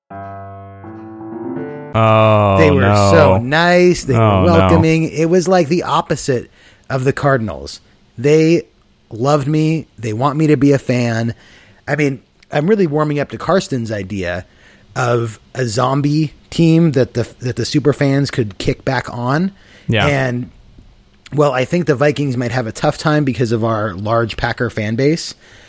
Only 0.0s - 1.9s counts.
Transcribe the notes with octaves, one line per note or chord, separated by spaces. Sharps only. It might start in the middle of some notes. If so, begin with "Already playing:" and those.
G2
A2
A2
A#2
C3
D3